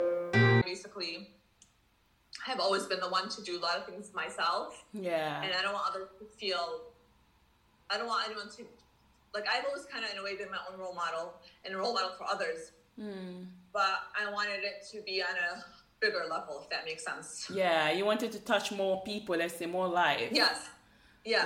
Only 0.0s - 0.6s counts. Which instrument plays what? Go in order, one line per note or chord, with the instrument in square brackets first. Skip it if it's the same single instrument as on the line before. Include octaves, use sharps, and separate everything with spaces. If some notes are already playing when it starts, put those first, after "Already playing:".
Already playing: [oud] F3
[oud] A#2 [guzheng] G4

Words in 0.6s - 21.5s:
basically have always been the one to do a lot of things myself. Yeah. And I don't want others to feel. I don't want anyone to, like I've always kind of in a way been my own role model and a role model for others. Mm. But I wanted it to be on a bigger level, if that makes sense. Yeah, you wanted to touch more people, let's say more lives. Yes. Yeah,